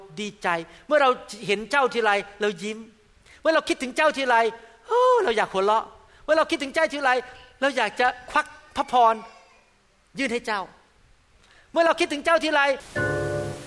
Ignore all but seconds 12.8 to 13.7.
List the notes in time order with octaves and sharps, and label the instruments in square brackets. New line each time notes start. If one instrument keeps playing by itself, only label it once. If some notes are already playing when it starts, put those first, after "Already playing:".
[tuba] C#2 [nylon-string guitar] G#2 D3 [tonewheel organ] D5 [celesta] C6 F#6 A6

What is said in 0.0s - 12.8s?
ดีใจเมื่อเราเห็นเจ้าทีไรเรายิ้มเมื่อเราคิดถึงเจ้าทีไรเราอยากหัวเราะเมื่อเราคิดถึงเจ้าทีไรเราอยากจะควักพระพรยื่นให้เจ้าเมื่อเราคิดถึงเจ้าทีไร